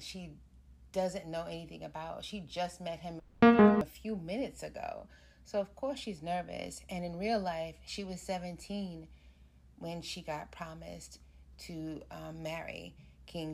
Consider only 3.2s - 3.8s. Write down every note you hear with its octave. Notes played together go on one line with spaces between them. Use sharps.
A#3
G#3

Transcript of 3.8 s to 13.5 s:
a few minutes ago. So, of course, she's nervous. And in real life, she was 17 when she got promised to um, marry King